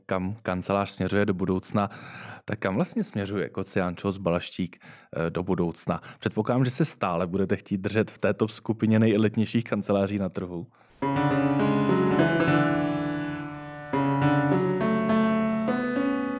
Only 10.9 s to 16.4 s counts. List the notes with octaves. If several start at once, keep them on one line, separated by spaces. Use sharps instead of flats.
C#3
D3
C#3
G#3
F#3
D3
E3
E3
D3
C#3
D3
F#3
A3
A3
B3
C#4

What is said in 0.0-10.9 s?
kam kancelář směřuje do budoucna, tak kam vlastně směřuje Kociánčos Balaštík uh, do budoucna? Předpokládám, že se stále budete chtít držet v této skupině nejelitnějších kanceláří na trhu.